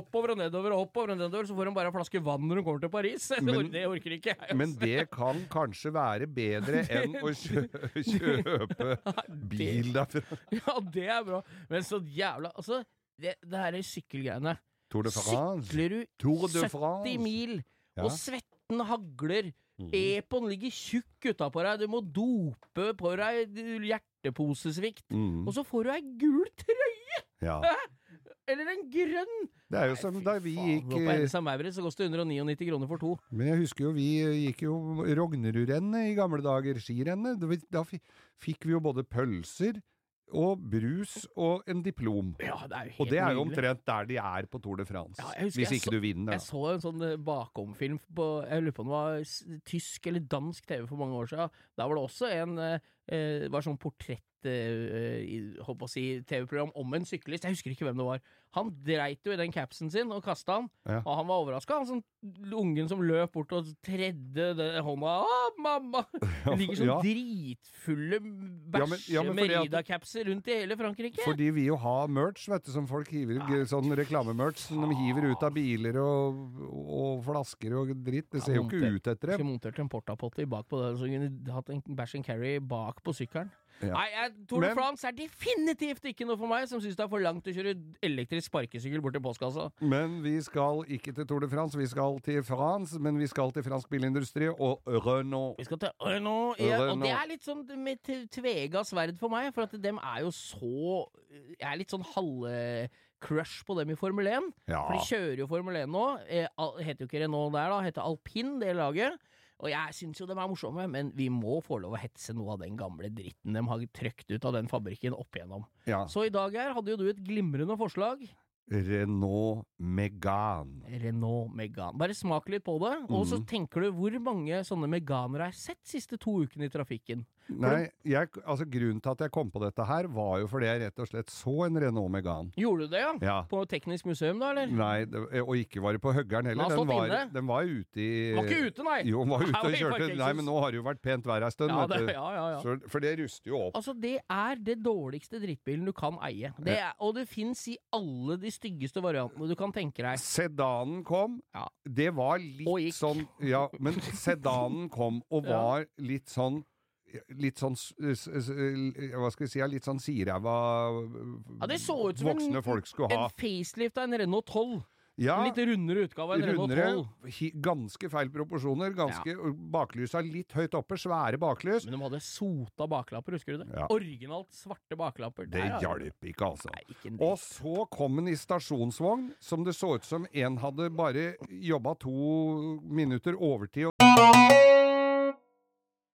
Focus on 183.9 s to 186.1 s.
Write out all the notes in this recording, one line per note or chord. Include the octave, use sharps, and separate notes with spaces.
B3
A#3
B3
C#4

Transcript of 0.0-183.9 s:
oppover og nedover og oppover og nedover, så får de bare en flaske vann når de kommer til Paris. Men- det orker ikke jeg. altså. Men det kan kanskje være bedre enn å kjø kjøpe bil derfra. Ja, det er bra. Men så jævla Altså, det, det her er sykkelgreiene. Tour de France. Sykler du 70 mil, Ja. og svetten hagler, Mm. Epon ligger tjukk utapå deg, du må dope på deg hjerteposesvikt, Mm, og så får du ei gul trøye! ja. Eller en grønn! Det er jo som da vi gikk på eh, Maurits, så koster det 199 kroner for to. Men jeg husker jo vi gikk jo Rognerudrennet i gamle dager, skirennet. Da fikk vi jo både pølser og brus og en diplom. Ja, det er jo helt Og det er jo omtrent der de er på Tour de France. Ja, hvis ikke så- du vinner, Jeg så en sånn eh, bakomfilm på Jeg lurer på om det var tysk eller dansk TV for mange år siden. Der var det også en eh, eh, var sånn portrett på å si TV-program om en syklist. Jeg husker ikke hvem det var. Han dreit jo i den capsen sin og kasta den, Ja. og han var overraska. Han sånn ungen som løp bort og tredde det hånda Å, mamma! Det ligger sånn Ja. dritfulle Ja, ja, Merida-capser rundt i hele Frankrike. Fordi vi jo har merch, vet du, som folk hiver Sånn reklamemerch som de hiver ut av biler og, og flasker og dritt. Det ser jo ikke ut etter Skulle dem. montert en portapotte bak på det, så kunne hatt en bæsj and carry bak på sykkelen. Ja. Nei, jeg, Tour de France er definitivt ikke noe for meg, som syns det er for langt å kjøre elektrisk sparkesykkel bort til postkassa. Men vi skal ikke til Tour de France, vi skal til France, men vi skal til fransk bilindustri og Renault. Vi skal til Renault. Ja, og det er litt sånn med tvega sverd for meg, for at dem er jo så Jeg er litt sånn halve-crush på dem i Formel 1. Ja. For de kjører jo Formel 1 nå. Eh, heter jo ikke Renault der, da. Heter Alpin, det laget. Og jeg syns jo de er morsomme, men vi må få lov å hetse noe av den gamle dritten de har trøkt ut av den fabrikken opp igjennom. Ja. Så i dag her hadde jo du et glimrende forslag. Renault Megane. Renault Megane. Bare smak litt på det, og så Mhm. tenker du hvor mange sånne Meganer har sett siste to ukene i trafikken? Nei, jeg, altså grunnen til at jeg kom på dette her, var jo fordi jeg rett og slett så en Renault Megane. Gjorde du det, ja? Ja. På Teknisk museum, da, eller? Nei, det, og ikke var det på høggeren heller. Den var, inne. den var ute i Var ikke ute, nei! Jo, den var ute og kjørte. Nei, men nå har det jo vært pent vær ei stund, Ja, vet du. ja, ja, ja. Så, for det ruster jo opp. Altså, det er det dårligste drittbilen du kan eie. Det er, og det fins i alle de styggeste variantene du kan tenke deg. Sedanen kom. Ja. Det var Og litt gikk. sånn Ja, men sedanen kom og var litt sånn Litt sånn Hva skal vi si? Litt sånn siræva Ja, Det så ut som en, Det folk skulle ha. en facelift av en Renault 12. Ja, litt rundere utgave enn en Renault 12. hi, ganske feil proporsjoner. Ganske Baklysa litt høyt oppe, svære baklys. Men de hadde sota baklapper, husker du det? Ja. Originalt svarte baklapper. Det Der hjalp ikke, altså. Nei, ikke Og så kom den i stasjonsvogn, som det så ut som en hadde bare jobba to minutter overtid